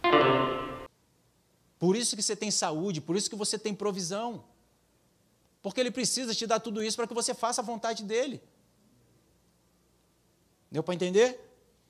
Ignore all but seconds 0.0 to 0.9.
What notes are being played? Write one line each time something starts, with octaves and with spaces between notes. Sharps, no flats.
F4
D3
C3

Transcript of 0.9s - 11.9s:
Por isso que você tem saúde, por isso que você tem provisão. Porque Ele precisa te dar tudo isso para que você faça a vontade dEle. Deu para entender?